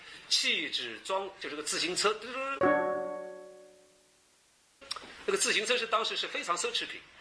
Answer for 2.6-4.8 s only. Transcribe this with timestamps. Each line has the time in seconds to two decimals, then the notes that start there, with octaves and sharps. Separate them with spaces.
2.61 D4 F#4 C#5